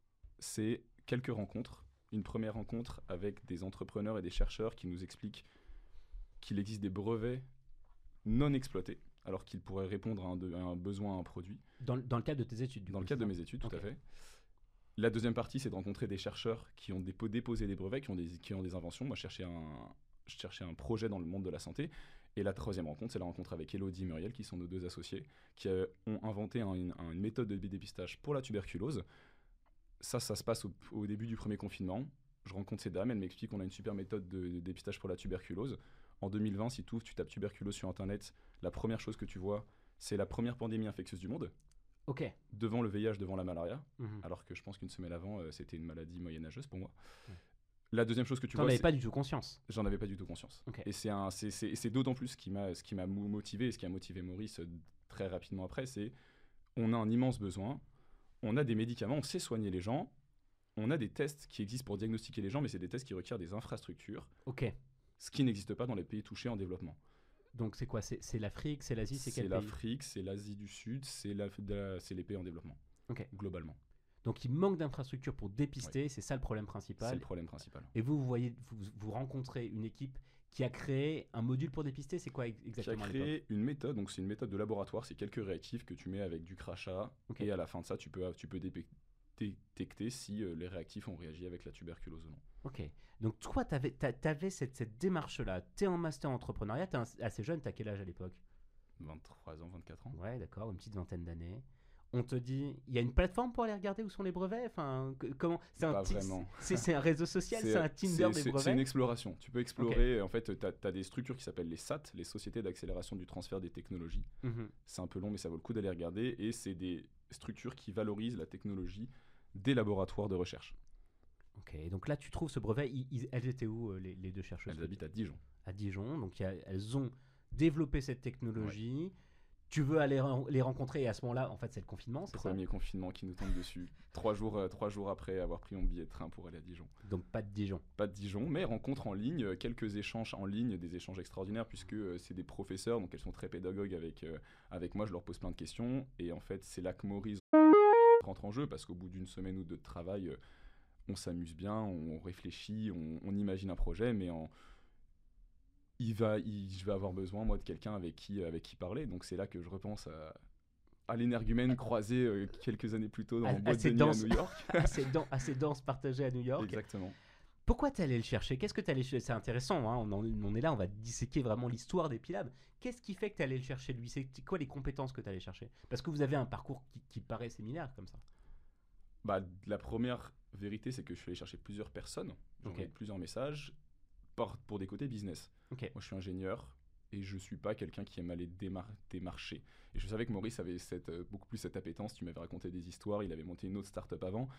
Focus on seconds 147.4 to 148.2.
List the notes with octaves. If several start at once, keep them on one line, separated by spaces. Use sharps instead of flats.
D#4
G#4
A#4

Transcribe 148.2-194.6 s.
rentre en jeu, parce qu'au bout d'une semaine ou deux de travail, on s'amuse bien, on réfléchit, on, on imagine un projet, mais en... il va, il- je vais avoir besoin, moi, de quelqu'un avec qui, avec qui parler, donc c'est là que je repense à, à l'énergumène croisé euh, quelques années plus tôt dans À- le boîte de nuit à. New York. assez, dense, assez dense partagé à New York. Exactement. Pourquoi t'es allé le chercher? Qu'est-ce que t'es allé chercher C'est intéressant, hein, on, en- on est là, on va disséquer vraiment l'histoire des Pilab. Qu'est-ce qui fait que t'es allé le chercher lui? C'est quoi les compétences que t'es allé chercher? Parce que vous avez un parcours qui, qui paraît similaire comme ça. Bah, la première vérité, c'est que je suis allé chercher plusieurs personnes, j'ai Ok. envoyé plusieurs messages par- pour des côtés business. Moi, je suis ingénieur et je suis pas quelqu'un qui aime aller démar- démarcher. Et je savais que Maurice avait cette, euh, beaucoup plus cette appétence. Tu m'avais raconté des histoires, il avait monté une autre start-up avant.